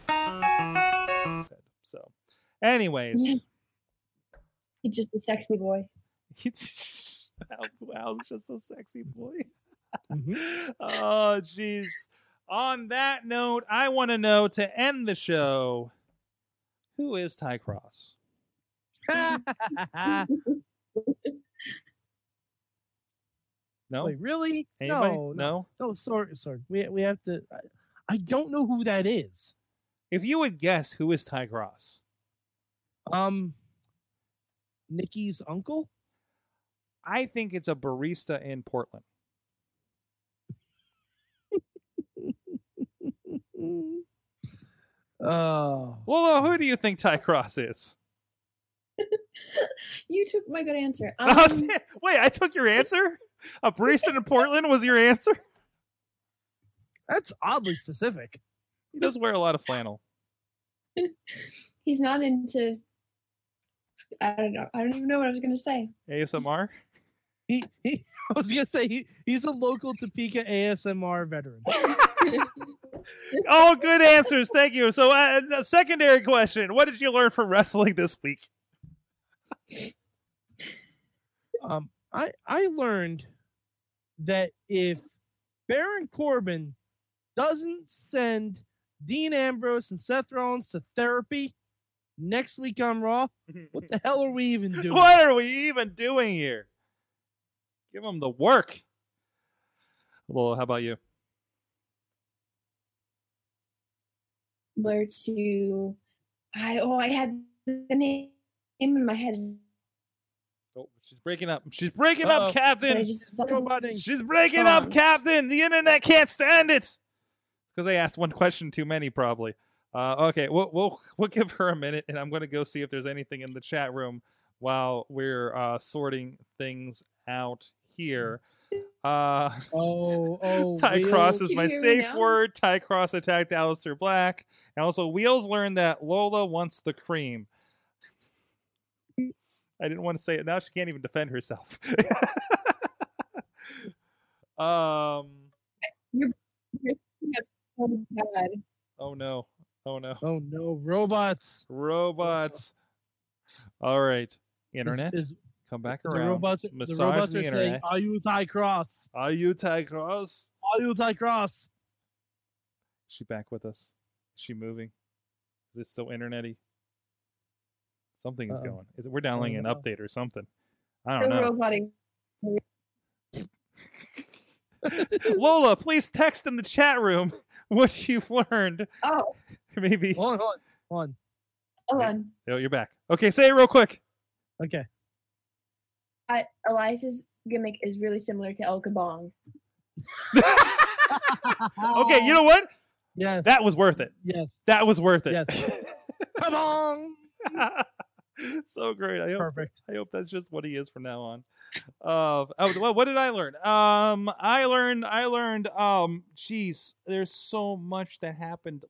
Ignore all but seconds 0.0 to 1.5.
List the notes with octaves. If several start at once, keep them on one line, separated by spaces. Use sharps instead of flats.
D#4 A#5
F#3
F#4 G#5
E3
F#4 F#5
F#4
F#4 C#5
E3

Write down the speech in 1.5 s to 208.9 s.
head. So, anyways, He's just a sexy boy. it's Al, Al's just a sexy boy. Mhm. oh, jeez. On that note, I want to know to end the show who is Ty Cross? No? Wait, really? Anybody? No, no, no? no. Sorry, sorry. We we have to. I, I don't know who that is. If you would guess who is Ty Cross, Um, Nikki's uncle. I think it's a barista in Portland. Oh, Well, who do you think Ty Cross is? You took my good answer. Oh, Um, Wait, I took your answer? A barista in Portland was your answer? that's oddly specific. He does wear a lot of flannel. He's not into. I don't know. I don't even know what I was gonna say. ASMR. He, he I was gonna say he, he's a local Topeka ASMR veteran. Oh, good answers. Thank you. So, uh, secondary question: What did you learn from wrestling this week? Um, I I learned that if Baron Corbin doesn't send Dean Ambrose and Seth Rollins to therapy next week on Raw, what the hell are we even doing? What are we even doing here? Give them the work. Well, how about you? Where to? I oh I had the name in my head. Oh, she's breaking up. She's breaking Uh-oh. up, Captain. Just She's breaking up, Songs. Captain. The internet can't stand it. It's because I asked one question too many, probably. Uh, okay, we'll, we'll we'll give her a minute, and I'm going to go see if there's anything in the chat room while we're uh, sorting things out here. Uh, Oh, oh, Ty Wheels. Cross is Can my you hear me safe now? word. Ty Cross attacked Aleister Black, and also Wheels learned that Lola wants the cream. I didn't want to say it. Now she can't even defend herself. um. Oh, God. Oh no. Oh no. Oh no, robots. Robots. All right. Internet. Is, is- come back the around. robots, the Massage robots the are saying, "Are you Ty Cross? Are you Ty Cross? Are you Ty Cross?" Is she back with us? Is she moving? Is it still internety? Something is Uh-oh. going. Is it, we're downloading an update or something. I don't know. roboting. Lola, please text in the chat room what you've learned. Oh, Maybe. Hold on, hold on, hold on. hold on. Oh, you're back. Okay, say it real quick. Okay. I, Elias's gimmick is really similar to El Kabong. Okay, you know what? Yes. That was worth it. yes. That was worth it. Yes. Come on. so great. I hope Perfect. I hope that's just what he is from now on. Uh, oh, well, what did I learn? Um, I learned, I learned, um, geez, there's so much that happened,